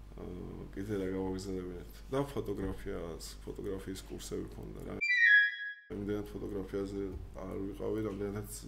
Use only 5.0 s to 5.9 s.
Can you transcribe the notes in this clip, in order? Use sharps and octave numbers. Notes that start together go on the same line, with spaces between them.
D7
B6
A#6
G#6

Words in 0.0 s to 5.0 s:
კიდე რა გავაგზავნებინეთ და ფოტოგრაფიას, ფოტოგრაფიის კურსები ქონდა რა.